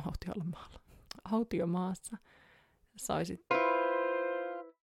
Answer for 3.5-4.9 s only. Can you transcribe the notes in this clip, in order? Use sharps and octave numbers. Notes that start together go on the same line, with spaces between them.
E4 F4 B4 C5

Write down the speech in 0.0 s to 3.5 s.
autiolla maalla, autiomaassa, saisit